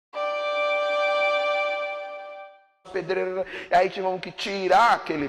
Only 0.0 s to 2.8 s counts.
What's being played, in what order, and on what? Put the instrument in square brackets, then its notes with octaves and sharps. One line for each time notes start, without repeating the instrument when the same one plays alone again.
[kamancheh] D5 G5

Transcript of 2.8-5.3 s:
pedreiros. Aí tivemos que tirar aquele